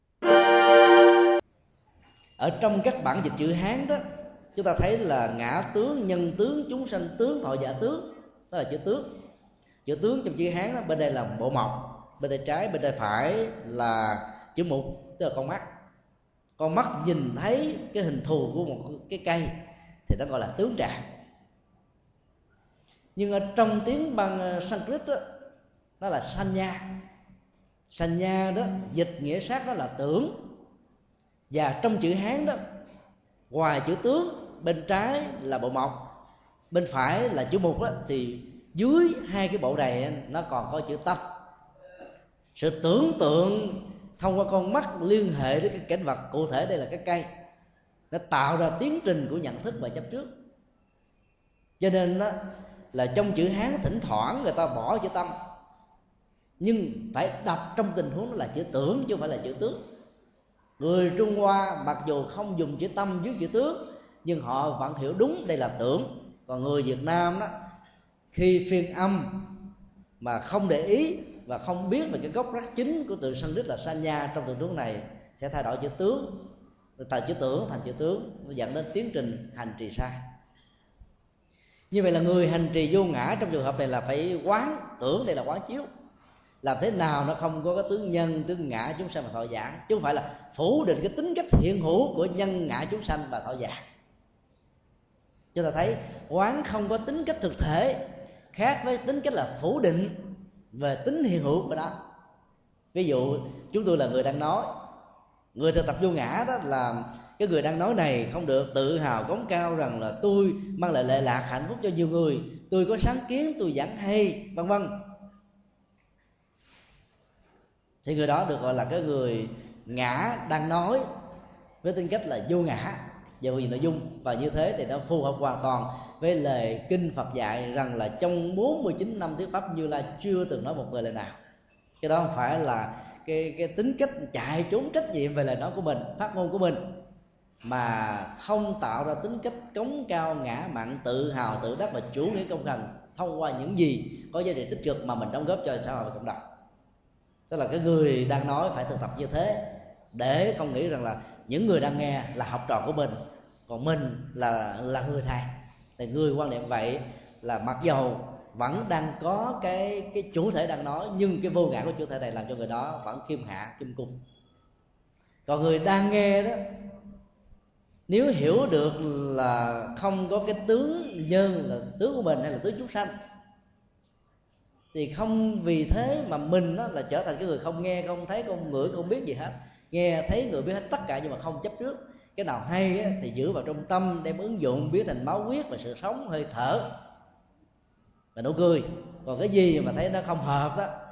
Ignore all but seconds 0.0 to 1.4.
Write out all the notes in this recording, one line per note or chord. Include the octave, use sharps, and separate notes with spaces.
F4 A#4 D5 G5